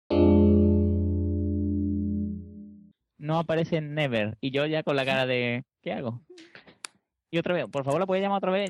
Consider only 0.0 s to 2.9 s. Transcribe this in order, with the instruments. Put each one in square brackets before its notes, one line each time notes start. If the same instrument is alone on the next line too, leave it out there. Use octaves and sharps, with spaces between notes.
[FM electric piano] F2 F3 G#3 D4